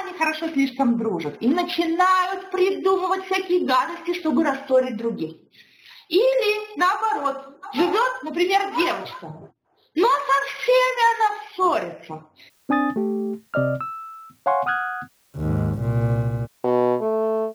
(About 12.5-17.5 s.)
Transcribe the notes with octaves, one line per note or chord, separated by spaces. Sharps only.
C4 D4 G#5 D#6 A6
A3 G4
C3 D5 D#5 F6
E6
C#5 F5 F#5 G#5 C6 C#6
F#5 D#6 F6 F#6 G#6
D#2 G#2
C2 A#2
B2
A3